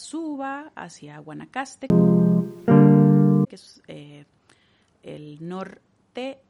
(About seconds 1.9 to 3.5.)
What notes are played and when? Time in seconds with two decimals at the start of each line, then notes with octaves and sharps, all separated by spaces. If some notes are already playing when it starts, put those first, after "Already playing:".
Already playing: C3 F3 G#3
2.68 D3 G3 A#3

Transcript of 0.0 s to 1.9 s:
suba hacia Guanacaste,